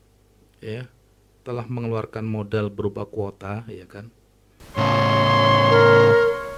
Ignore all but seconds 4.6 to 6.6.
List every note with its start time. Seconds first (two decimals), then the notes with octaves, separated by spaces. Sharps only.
4.77 A2 C#3 C#5 C6
5.71 A#4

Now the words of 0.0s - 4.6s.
ya telah mengeluarkan modal berupa kuota ya kan